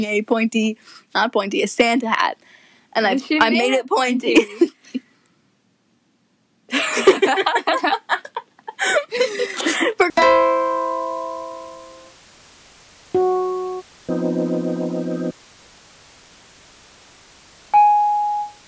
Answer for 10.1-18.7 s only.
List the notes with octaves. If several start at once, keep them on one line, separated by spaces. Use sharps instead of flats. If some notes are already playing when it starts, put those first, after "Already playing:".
E4 C5
F#4
F3 B3 C4 D#4
G#5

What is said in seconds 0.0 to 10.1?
a pointy, not pointy, a Santa hat, and I she I made made it it pointy. For